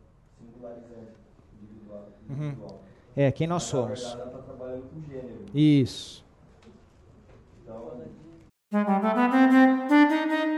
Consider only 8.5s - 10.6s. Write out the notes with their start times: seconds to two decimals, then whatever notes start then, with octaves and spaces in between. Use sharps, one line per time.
8.72 G#3
8.87 G3
9.02 A3
9.15 B3
9.31 C4
9.50 C4
9.89 D4
10.10 D#4
10.29 D#4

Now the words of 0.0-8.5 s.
singularizante, individual. individual. É, quem nós Mas, somos. Na verdade, ela está trabalhando com gênero. Isso. Então,